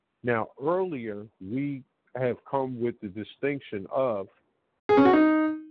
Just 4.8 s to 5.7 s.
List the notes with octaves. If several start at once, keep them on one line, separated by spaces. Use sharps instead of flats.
G#4
C#4
F#4
D#4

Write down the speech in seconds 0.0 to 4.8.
Now, earlier we have come with the distinction of